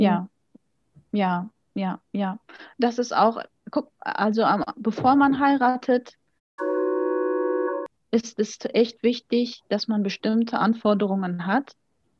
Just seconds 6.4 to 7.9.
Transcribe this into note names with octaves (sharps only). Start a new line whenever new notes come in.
D#4 F4 F#4 B4 C#5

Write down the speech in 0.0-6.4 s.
Ja, ja, ja, ja. Das ist auch, guck, also bevor man heiratet,